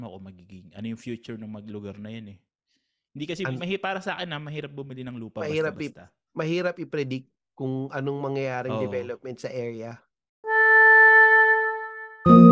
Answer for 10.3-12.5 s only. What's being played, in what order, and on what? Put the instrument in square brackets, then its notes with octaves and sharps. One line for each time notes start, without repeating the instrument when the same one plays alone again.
[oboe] A4
[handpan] F3 A#3 [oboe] D#6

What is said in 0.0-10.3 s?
mo kung magiging, ano yung future ng maglugar na yan eh. Hindi kasi, An- mahi, para sa akin na, mahirap bumili ng lupa Mahirap basta-basta. Mahirap i-predict kung anong mangyayaring Oo. development sa area.